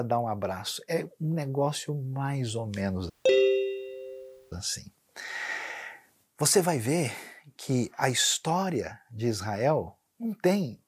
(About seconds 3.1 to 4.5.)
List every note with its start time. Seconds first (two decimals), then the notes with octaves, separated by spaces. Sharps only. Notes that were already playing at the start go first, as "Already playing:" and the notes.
3.25 G4 C5